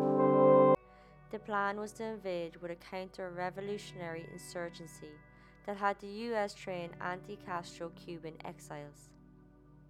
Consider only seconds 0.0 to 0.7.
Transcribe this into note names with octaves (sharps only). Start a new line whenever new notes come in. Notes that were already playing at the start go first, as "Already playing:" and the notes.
Already playing: D3 G3 C4
C5